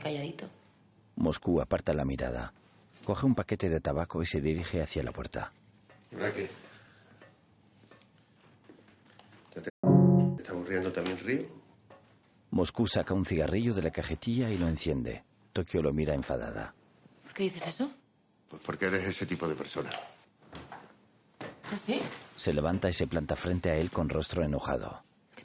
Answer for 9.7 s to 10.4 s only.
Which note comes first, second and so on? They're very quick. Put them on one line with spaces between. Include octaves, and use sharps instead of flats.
F#2 C#3 F3